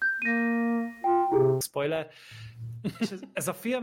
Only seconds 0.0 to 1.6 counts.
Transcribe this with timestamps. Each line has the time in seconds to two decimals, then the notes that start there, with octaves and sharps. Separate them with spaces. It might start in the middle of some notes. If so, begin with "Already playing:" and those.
0.02 G6
0.22 A#3 A#6 D#7
1.04 F4 G5
1.32 C3 E4 G4 G#4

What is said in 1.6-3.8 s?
Spoiler. És ez, ez a film,